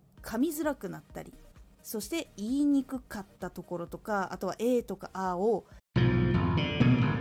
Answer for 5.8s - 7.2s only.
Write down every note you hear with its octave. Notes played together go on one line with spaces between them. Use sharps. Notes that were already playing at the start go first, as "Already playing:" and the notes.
B1 G#2 F3
G#1 F2
D3
A#1 B2 A#3
G1 G#2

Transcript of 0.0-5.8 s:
噛みづらくなったり そして言いにくかったところとかあとは A とか A を